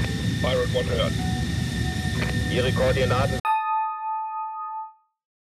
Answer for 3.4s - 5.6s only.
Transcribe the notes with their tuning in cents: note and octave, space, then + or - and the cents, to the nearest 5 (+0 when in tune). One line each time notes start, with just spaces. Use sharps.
A5 -5 D#6 +0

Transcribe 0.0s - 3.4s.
Pirate One hört. Ihre Koordinaten